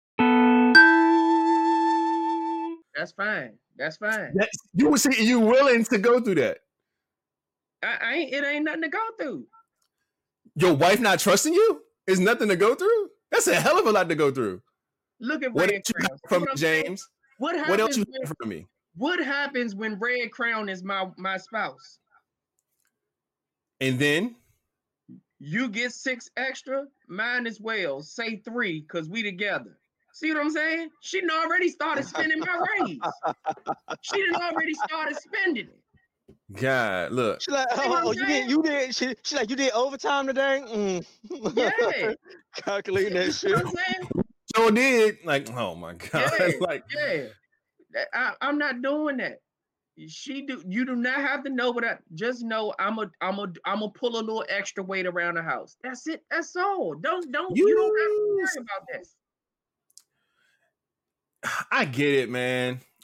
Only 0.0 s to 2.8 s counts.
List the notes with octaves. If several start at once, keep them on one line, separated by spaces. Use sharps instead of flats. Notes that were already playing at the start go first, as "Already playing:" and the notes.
B3 A4
E4 A5 G6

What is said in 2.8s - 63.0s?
That's fine. That's fine. That, you say you willing to go through that. I, I ain't. It ain't nothing to go through. Your wife not trusting you is nothing to go through. That's a hell of a lot to go through. Look at What Red you Crown. from What James? What? What else you when, from me? what happens when Red Crown is my my spouse? And then You get six extra, mine as well. Say three, cause we together. See what I'm saying? She done already started spending my raise. she done already started spending it. God, look, She like, know oh, I'm you did, you did. She, she like, you did overtime today. Mm. Yeah. calculating that You shit. know what I'm saying? Joe did like, oh my god, Yeah, like yeah. I, I'm not doing that. She do. You do not have to know, but I just know I'm a. I'm a. I'm a pull a little extra weight around the house. That's it. That's all. Don't don't. You, don't have to worry about that. I get it, man.